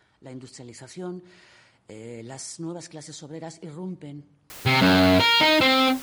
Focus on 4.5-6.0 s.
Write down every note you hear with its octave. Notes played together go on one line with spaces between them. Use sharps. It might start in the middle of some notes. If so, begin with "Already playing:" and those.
C3
F#2
A#4
D#4
C4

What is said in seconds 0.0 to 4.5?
la industrialización, eh, las nuevas clases obreras irrumpen